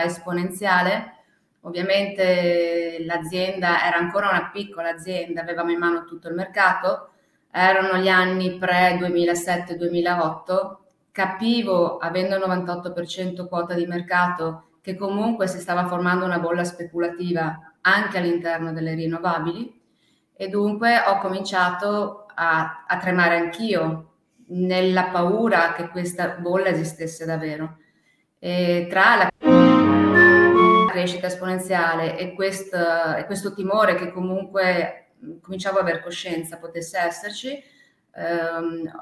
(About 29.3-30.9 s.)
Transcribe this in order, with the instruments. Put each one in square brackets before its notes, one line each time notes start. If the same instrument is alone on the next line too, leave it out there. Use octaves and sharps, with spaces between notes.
[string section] A#2 F3 C4 [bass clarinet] D#4
[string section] G2 A#2 C#3
[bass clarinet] F4 [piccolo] A6
[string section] F#3 A3 [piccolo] C#6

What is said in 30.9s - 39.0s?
crescita esponenziale e, quest, e questo timore che comunque cominciavo ad avere coscienza potesse esserci, ehm,